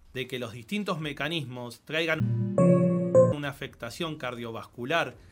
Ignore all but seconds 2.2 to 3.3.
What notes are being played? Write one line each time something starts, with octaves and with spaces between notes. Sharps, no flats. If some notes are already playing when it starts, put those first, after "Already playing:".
Already playing: A#2 G3
C#3 F3 C#5
A#2 C5